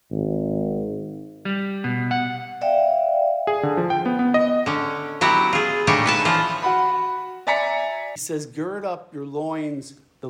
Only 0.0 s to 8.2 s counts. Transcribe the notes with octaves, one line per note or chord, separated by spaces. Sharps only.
G#1
G3
B2
F#5
D5 E5 F5 G5
G#4
D3
F3
G5
B3
B3
D#5
D3 C#4
F#3 B3 E4 F#4 G4
F4 G#4
A#2 G3 A3 D4 D#4 C#5
B4 G#5 A5
E3 F3 F4
F#4 F#5 B5
D5 E5 G#5 A#5 B6 C#7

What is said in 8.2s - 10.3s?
says, gird up your loins, the